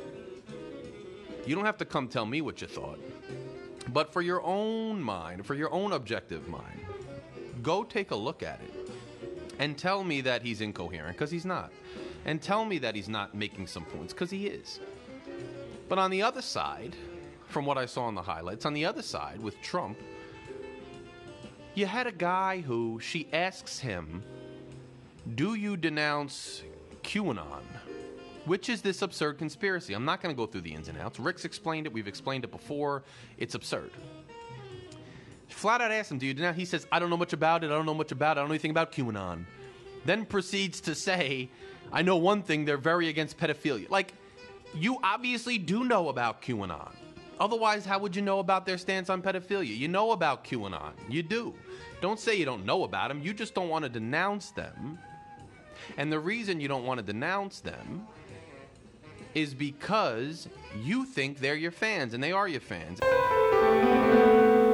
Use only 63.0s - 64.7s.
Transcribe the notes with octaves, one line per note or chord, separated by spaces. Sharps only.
C5
B4
A4
G4
A3
A3
B3
C4
A3
B3
B3